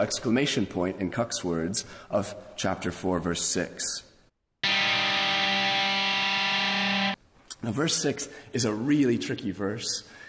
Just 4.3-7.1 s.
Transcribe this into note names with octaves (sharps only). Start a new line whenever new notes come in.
G3 D#4